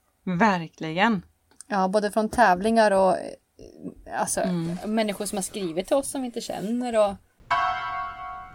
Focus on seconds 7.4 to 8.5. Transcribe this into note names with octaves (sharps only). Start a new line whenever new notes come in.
F5 F#5 B5 C#6 E6 G6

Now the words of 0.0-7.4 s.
verkligen. Ja, både från tävlingar och alltså, Mm. människor som har skrivit till oss som vi inte känner. Och...